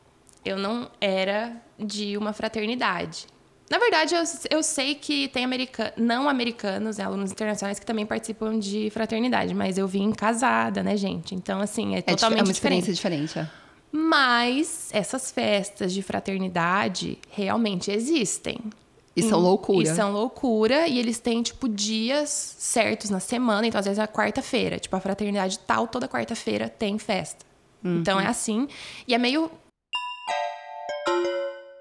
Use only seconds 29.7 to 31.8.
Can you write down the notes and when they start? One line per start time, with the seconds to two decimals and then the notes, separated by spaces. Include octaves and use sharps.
29.93 B5 F7
30.28 D5 F5 F#5 A5
30.89 D5
31.06 F4 C#5 A5 C6 E6 F6
31.25 C#5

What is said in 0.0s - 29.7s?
eu não era de uma fraternidade. Na verdade, eu, eu sei que tem america não americanos, né, alunos internacionais que também participam de fraternidade, mas eu vim casada, né, gente? Então, assim, é, é totalmente é uma experiência diferente. diferente é. Mas essas festas de fraternidade realmente existem. E são loucura. E são loucura. E eles têm, tipo, dias certos na semana. Então, às vezes, é quarta-feira. Tipo, a fraternidade tal, toda quarta-feira tem festa. Uhum. Então, é assim. E é meio